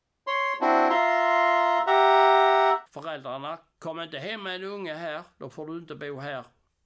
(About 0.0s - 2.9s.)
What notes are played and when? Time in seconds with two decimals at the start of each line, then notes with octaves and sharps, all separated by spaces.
0.27 C#5 C6
0.61 C4 D4 E4 F#4
0.90 F4 E5 A#5 C6
1.87 G4 E5 F#5 A#5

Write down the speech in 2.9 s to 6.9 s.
Föräldrarna, kom inte hem med en unge här, då får du inte bo här.